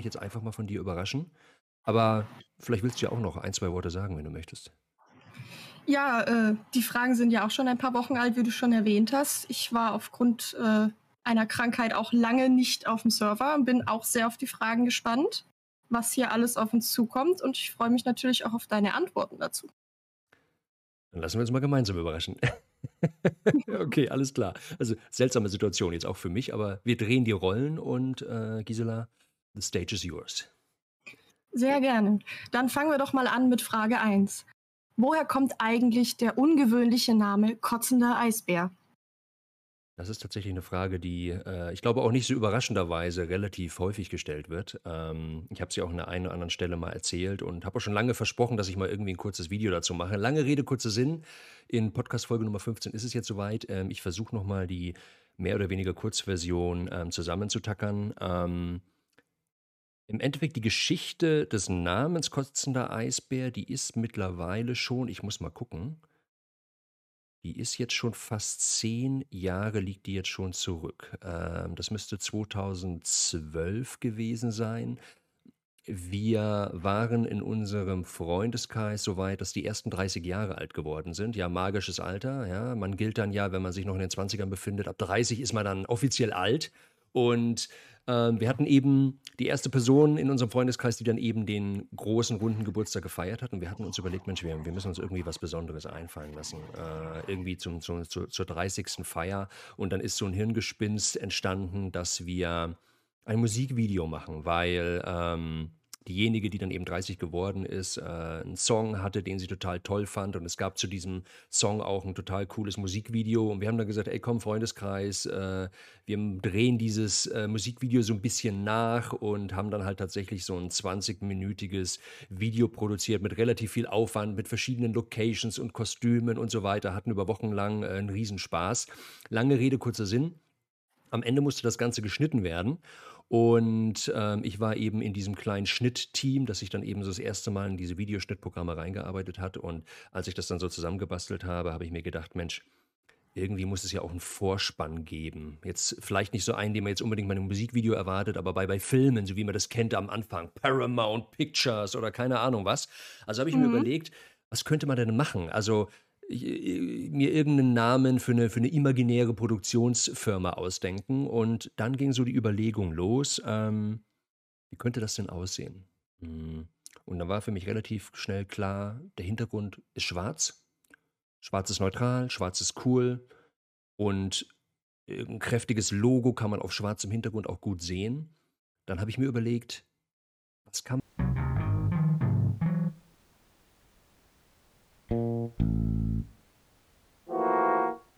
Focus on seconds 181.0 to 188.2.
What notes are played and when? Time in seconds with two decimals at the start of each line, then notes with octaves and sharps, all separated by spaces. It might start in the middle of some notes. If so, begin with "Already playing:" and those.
181.19 C2 F#3
181.36 D2 C3
181.55 G#1 G2 D#3
181.91 D#3 F3
182.21 G#2 C3 F3 A3
182.61 E3 F#3
185.11 A#2
185.60 A1
187.29 E3 F3 A3 A#3 F#4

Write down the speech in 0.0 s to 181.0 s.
jetzt einfach mal von dir überraschen. Aber vielleicht willst du ja auch noch ein, zwei Worte sagen, wenn du möchtest. Ja, äh, die Fragen sind ja auch schon ein paar Wochen alt, wie du schon erwähnt hast. Ich war aufgrund äh, einer Krankheit auch lange nicht auf dem Server und bin auch sehr auf die Fragen gespannt, was hier alles auf uns zukommt. Und ich freue mich natürlich auch auf deine Antworten dazu. Dann lassen wir uns mal gemeinsam überraschen. okay, alles klar. Also seltsame Situation jetzt auch für mich, aber wir drehen die Rollen und äh, Gisela, the stage is yours. Sehr gerne. Dann fangen wir doch mal an mit Frage 1. Woher kommt eigentlich der ungewöhnliche Name kotzender Eisbär? Das ist tatsächlich eine Frage, die, äh, ich glaube, auch nicht so überraschenderweise relativ häufig gestellt wird. Ähm, ich habe sie auch an der einen oder anderen Stelle mal erzählt und habe auch schon lange versprochen, dass ich mal irgendwie ein kurzes Video dazu mache. Lange Rede, kurzer Sinn. In Podcast-Folge Nummer 15 ist es jetzt soweit. Ähm, ich versuche nochmal die mehr oder weniger Kurzversion ähm, zusammenzutackern. Ähm, im Endeffekt die Geschichte des Namens Kotzender Eisbär, die ist mittlerweile schon, ich muss mal gucken, die ist jetzt schon fast zehn Jahre, liegt die jetzt schon zurück. Ähm, das müsste 2012 gewesen sein. Wir waren in unserem Freundeskreis so weit, dass die ersten 30 Jahre alt geworden sind. Ja, magisches Alter. Ja, man gilt dann ja, wenn man sich noch in den 20ern befindet, ab 30 ist man dann offiziell alt. Und ähm, wir hatten eben die erste Person in unserem Freundeskreis, die dann eben den großen, runden Geburtstag gefeiert hat. Und wir hatten uns überlegt, Mensch, wir, wir müssen uns irgendwie was Besonderes einfallen lassen. Äh, irgendwie zum, zum, zur, zur 30. Feier. Und dann ist so ein Hirngespinst entstanden, dass wir ein Musikvideo machen, weil ähm, diejenige, die dann eben 30 geworden ist, äh, einen Song hatte, den sie total toll fand. Und es gab zu diesem Song auch ein total cooles Musikvideo. Und wir haben dann gesagt, ey komm, Freundeskreis, äh, wir drehen dieses äh, Musikvideo so ein bisschen nach und haben dann halt tatsächlich so ein 20-minütiges Video produziert mit relativ viel Aufwand, mit verschiedenen Locations und Kostümen und so weiter. Hatten über Wochen lang äh, einen Riesenspaß. Lange Rede, kurzer Sinn. Am Ende musste das Ganze geschnitten werden. Und ähm, ich war eben in diesem kleinen Schnittteam, das sich dann eben so das erste Mal in diese Videoschnittprogramme reingearbeitet hat. Und als ich das dann so zusammengebastelt habe, habe ich mir gedacht, Mensch, irgendwie muss es ja auch einen Vorspann geben. Jetzt vielleicht nicht so einen, den man jetzt unbedingt bei einem Musikvideo erwartet, aber bei, bei Filmen, so wie man das kennt am Anfang, Paramount Pictures oder keine Ahnung was. Also habe ich mhm. mir überlegt, was könnte man denn machen? Also mir irgendeinen Namen für eine, für eine imaginäre Produktionsfirma ausdenken und dann ging so die Überlegung los, ähm, wie könnte das denn aussehen? Hm. Und dann war für mich relativ schnell klar, der Hintergrund ist schwarz. Schwarz ist neutral, schwarz ist cool und ein kräftiges Logo kann man auf schwarzem Hintergrund auch gut sehen. Dann habe ich mir überlegt, was kann